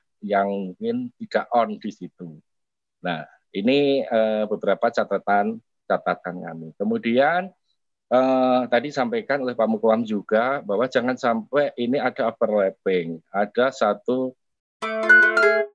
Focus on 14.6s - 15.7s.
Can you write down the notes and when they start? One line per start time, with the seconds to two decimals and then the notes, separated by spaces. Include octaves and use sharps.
14.82 A3 D6
15.03 F4
15.09 F#6
15.23 A3
15.37 F6
15.43 G#4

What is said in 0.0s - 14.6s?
yang mungkin tidak on di situ. Nah, ini uh, beberapa catatan catatan kami. Kemudian uh, tadi sampaikan oleh Pak Mukwam juga bahwa jangan sampai ini ada overlapping, ada satu